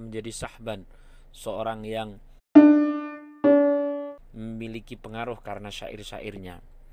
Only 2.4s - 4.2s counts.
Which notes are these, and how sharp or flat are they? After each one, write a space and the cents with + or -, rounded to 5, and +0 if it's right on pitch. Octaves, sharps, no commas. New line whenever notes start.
D4 +20
D4 -40